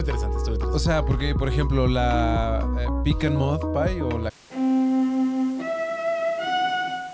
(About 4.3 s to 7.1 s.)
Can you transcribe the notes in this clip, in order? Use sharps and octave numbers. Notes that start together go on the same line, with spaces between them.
C4
E5
F#5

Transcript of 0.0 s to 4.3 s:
interesante, estuvo interesante. O sea, porque, por ejemplo, la eh, Pick and Mod Pie o la